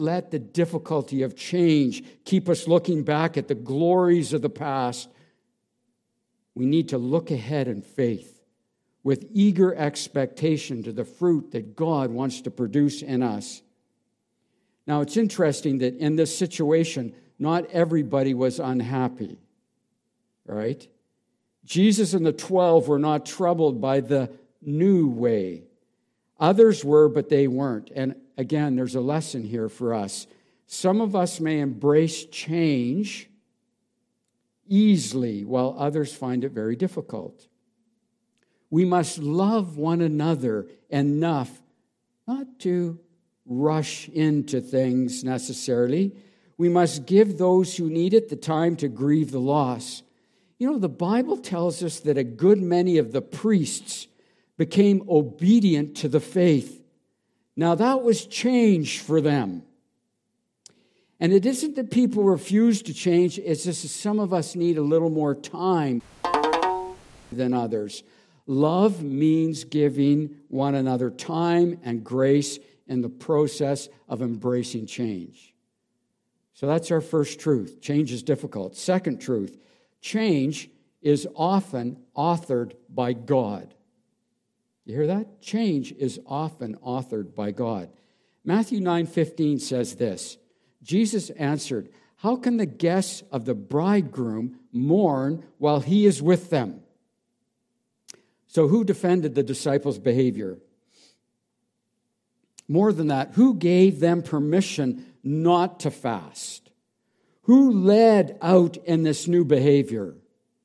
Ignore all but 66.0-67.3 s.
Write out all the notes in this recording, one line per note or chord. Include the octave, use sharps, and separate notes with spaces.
F3
D3
D#3
E3
F#3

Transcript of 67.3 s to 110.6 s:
than others. Love means giving one another time and grace in the process of embracing change. So that's our first truth. Change is difficult. Second truth change is often authored by God. You hear that? Change is often authored by God. Matthew 9:15 says this. Jesus answered, how can the guests of the bridegroom mourn while he is with them? So, who defended the disciples' behavior? More than that, who gave them permission not to fast? Who led out in this new behavior?